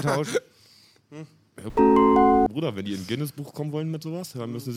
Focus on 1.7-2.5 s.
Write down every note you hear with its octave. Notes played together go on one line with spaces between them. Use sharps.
A3 C#4 F#4 A4 A#5
C6
F#5